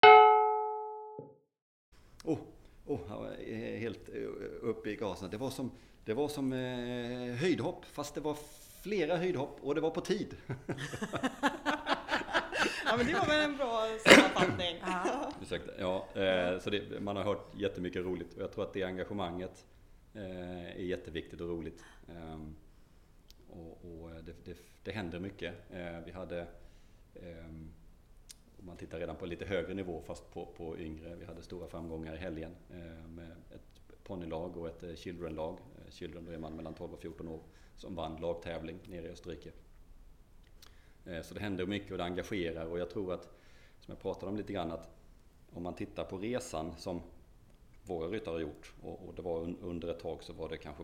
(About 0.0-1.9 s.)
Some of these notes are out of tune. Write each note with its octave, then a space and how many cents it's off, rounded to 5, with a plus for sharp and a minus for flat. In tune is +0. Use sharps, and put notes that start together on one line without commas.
A4 -45 F#5 +0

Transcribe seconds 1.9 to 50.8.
oh, oh helt eh, uppe i gasen. Det var som, det var som eh, höjdhopp fast det var flera höjdhopp och det var på tid. Ja men det var väl en bra sammanfattning. Ursäkta. Ja, eh, så det, man har hört jättemycket roligt och jag tror att det engagemanget eh, är jätteviktigt och roligt. Ehm, och, och det, det, det, händer mycket. Vi hade Ehm, om man tittar redan på lite högre nivå fast på, på yngre. Vi hade stora framgångar i helgen eh, med ett ponnylag och ett eh, children-lag. Eh, children då är man mellan 12 och 14 år som vann lagtävling nere i Österrike. Så det händer mycket och det engagerar och jag tror att, som jag pratade om lite grann, att om man tittar på resan som våra ryttare har gjort och, och, det var under ett tag så var det kanske